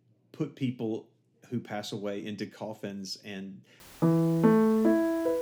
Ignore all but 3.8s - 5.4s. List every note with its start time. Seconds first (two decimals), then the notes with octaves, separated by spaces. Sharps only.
4.02 E3
4.43 A3
4.85 E4
5.25 B4